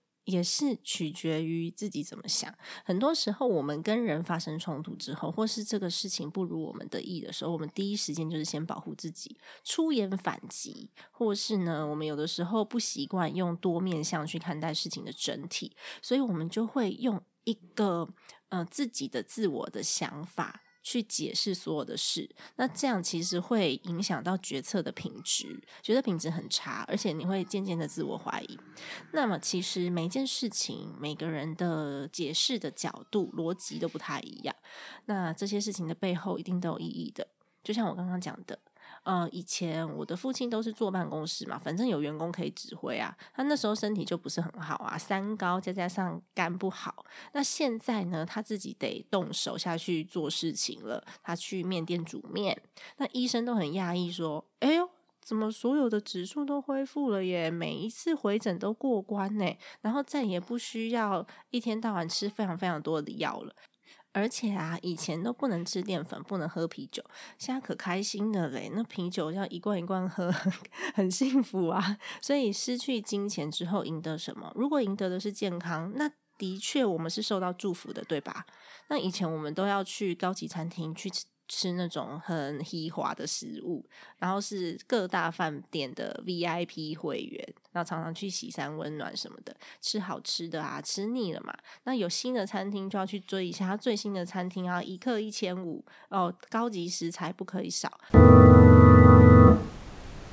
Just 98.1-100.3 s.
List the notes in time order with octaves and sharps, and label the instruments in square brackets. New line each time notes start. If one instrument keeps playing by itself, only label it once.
[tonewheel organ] F2 A2 D#3 A3 B3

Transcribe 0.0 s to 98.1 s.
也是取决于自己怎么想。很多时候，我们跟人发生冲突之后，或是这个事情不如我们的意的时候，我们第一时间就是先保护自己，出言反击，或是呢，我们有的时候不习惯用多面向去看待事情的整体，所以我们就会用一个呃自己的自我的想法。去解释所有的事，那这样其实会影响到决策的品质，决策品质很差，而且你会渐渐的自我怀疑。那么，其实每一件事情，每个人的解释的角度、逻辑都不太一样。那这些事情的背后，一定都有意义的。就像我刚刚讲的。呃，以前我的父亲都是坐办公室嘛，反正有员工可以指挥啊。他那时候身体就不是很好啊，三高再加上肝不好。那现在呢，他自己得动手下去做事情了。他去面店煮面，那医生都很讶异说：“哎呦，怎么所有的指数都恢复了耶？每一次回诊都过关呢，然后再也不需要一天到晚吃非常非常多的药了。”而且啊，以前都不能吃淀粉，不能喝啤酒，现在可开心的嘞！那啤酒要一罐一罐喝，很幸福啊。所以失去金钱之后，赢得什么？如果赢得的是健康，那的确我们是受到祝福的，对吧？那以前我们都要去高级餐厅去吃吃。那种很稀滑的食物，然后是各大饭店的 VIP 会员，然后常常去喜山温暖什么的，吃好吃的啊，吃腻了嘛。那有新的餐厅就要去追一下，最新的餐厅啊，一克一千五哦，高级食材不可以少。